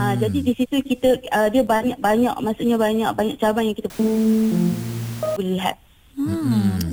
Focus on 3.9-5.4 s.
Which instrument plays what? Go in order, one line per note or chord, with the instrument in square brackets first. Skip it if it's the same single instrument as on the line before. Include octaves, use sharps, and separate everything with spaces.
[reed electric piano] A3
F3
A#2
D#5